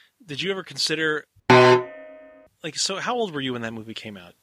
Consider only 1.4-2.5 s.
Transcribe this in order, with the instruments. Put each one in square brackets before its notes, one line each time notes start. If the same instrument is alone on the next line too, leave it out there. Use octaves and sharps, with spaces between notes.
[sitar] B2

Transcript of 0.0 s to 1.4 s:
did you ever consider